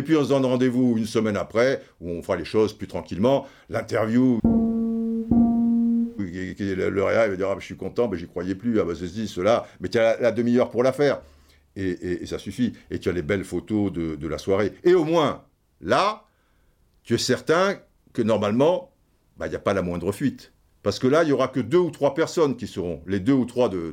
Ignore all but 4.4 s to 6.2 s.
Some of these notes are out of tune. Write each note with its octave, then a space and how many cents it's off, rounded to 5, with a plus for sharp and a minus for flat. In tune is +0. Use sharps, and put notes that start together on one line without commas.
A#3 -45
A#3 +0